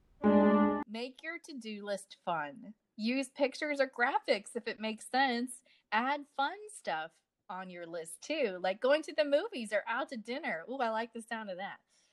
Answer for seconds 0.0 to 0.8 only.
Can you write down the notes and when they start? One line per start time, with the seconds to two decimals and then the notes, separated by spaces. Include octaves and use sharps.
0.24 G#3 D4
0.42 G#3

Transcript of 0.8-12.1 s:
Make your to do list fun. Use pictures or graphics if it makes sense. Add fun stuff on your list too, like going to the movies or out to dinner. Ooh, I like the sound of that.